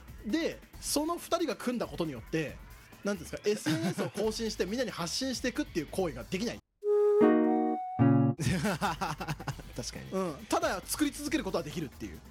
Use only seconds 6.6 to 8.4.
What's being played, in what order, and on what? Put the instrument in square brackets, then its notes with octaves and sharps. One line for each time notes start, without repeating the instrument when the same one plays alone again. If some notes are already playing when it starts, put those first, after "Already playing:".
[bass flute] G#4
[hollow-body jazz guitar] A#3 D#4 F#4
[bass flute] F#5
[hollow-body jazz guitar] A#2 C#3 C#4